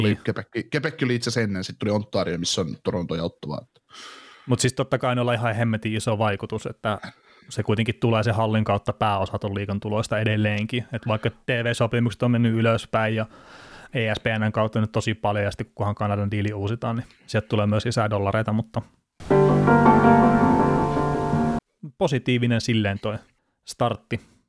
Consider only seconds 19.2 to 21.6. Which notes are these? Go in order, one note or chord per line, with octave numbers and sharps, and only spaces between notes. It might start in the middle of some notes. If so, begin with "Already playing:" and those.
D3 G3 G4
G1
G1 A#3 A#4
G1 A3 A4
G1 A#3 A#4
G1
F2
D3
D3
D3
D3
D#2